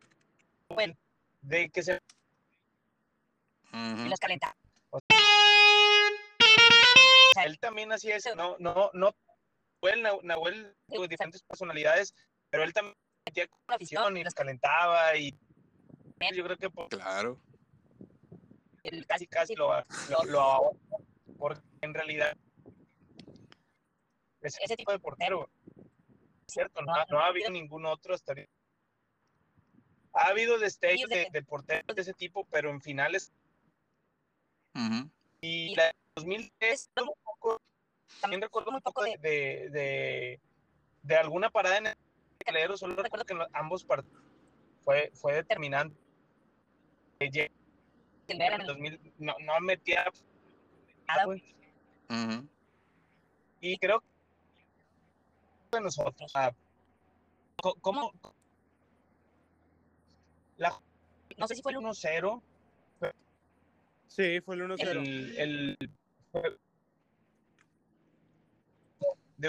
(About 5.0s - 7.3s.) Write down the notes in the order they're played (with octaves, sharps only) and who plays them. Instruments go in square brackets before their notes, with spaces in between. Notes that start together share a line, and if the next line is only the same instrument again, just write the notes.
[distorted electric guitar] A4
G#4
A#4
A4
A#4
A#4
B4
C5